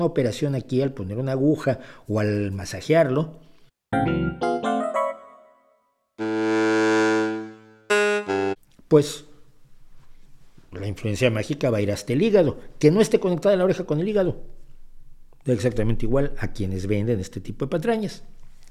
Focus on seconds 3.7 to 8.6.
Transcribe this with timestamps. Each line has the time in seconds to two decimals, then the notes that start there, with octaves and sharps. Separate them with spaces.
3.93 A#1 A2 C#3 C4 F5 G5
4.05 C#2 E3 F#3 B3 F6
4.41 B3 F4 G#4 F5
4.63 A3 C4 C5 D5 F5 F#5
4.80 D#5 E5
4.94 C#5 D#5 E5 B5 C#6
6.20 A2
7.90 G#3
8.28 G2